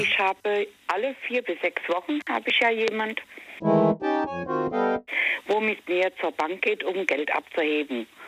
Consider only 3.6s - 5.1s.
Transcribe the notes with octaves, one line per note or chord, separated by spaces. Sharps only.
D#3 E3 G#3 A3 E4
C#4 D#4 G4 G5 A5
F2 C#5 G#5
D#3 C4 F4 F#4 C5
G3 B3 A4 D#5 F5 G5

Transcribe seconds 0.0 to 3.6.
ich habe alle vier bis sechs Wochen habe ich ja jemand,